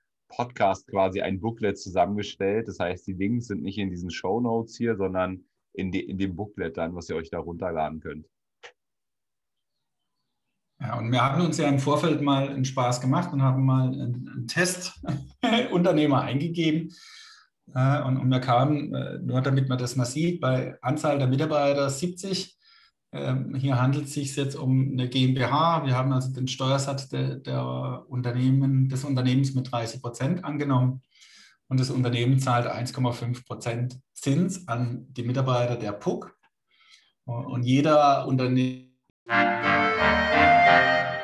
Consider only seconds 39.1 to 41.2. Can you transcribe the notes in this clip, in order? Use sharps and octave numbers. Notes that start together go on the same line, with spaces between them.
A#2 G3 A#3 D4
G2 D3 G3 A#3 A4
D#2 D3 G3 D#5
F2 D#3 A3 D4 F5
C3 F3 C4 D#5